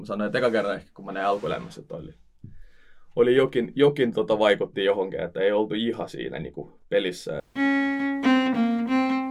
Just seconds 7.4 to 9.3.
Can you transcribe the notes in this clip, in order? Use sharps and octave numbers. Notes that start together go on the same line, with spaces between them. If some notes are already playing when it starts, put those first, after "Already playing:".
C#4
C4
A#3
C4